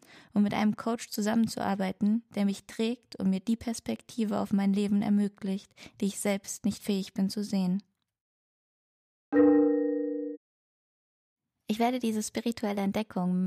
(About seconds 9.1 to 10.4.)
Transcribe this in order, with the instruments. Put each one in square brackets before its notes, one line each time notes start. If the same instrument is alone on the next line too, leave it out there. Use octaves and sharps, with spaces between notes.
[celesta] D4 A#4 B4 A#6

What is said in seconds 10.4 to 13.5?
Ich werde diese spirituelle Entdeckung